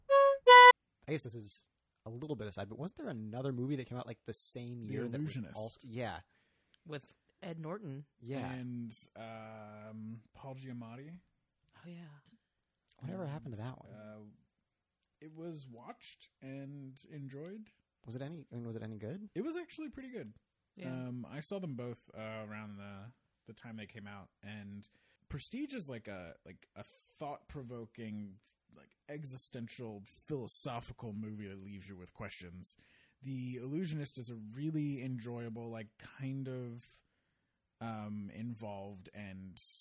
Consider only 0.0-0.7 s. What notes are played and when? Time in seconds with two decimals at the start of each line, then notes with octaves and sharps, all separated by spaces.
0.09 C#5
0.46 B4